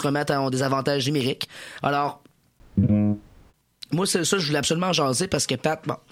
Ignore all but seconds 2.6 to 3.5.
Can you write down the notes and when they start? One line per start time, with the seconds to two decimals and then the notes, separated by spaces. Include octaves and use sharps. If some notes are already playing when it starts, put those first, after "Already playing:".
2.77 G2
2.83 B2
2.89 G#2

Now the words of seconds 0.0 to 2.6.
remets à ton désavantage numérique. Alors,